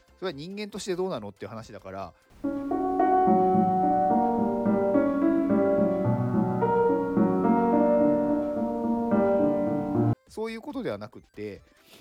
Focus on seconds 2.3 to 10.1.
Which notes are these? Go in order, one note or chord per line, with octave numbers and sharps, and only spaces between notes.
C#4
F#4
F#4
F#3
F#3
D4
A#3
G3
G3
C#4
E4
G3
F#3
B2
F#3
A#4
C#4
F#3
A#3
D4
D3
D4
A#3
A#3
G3
D3
D3
A#2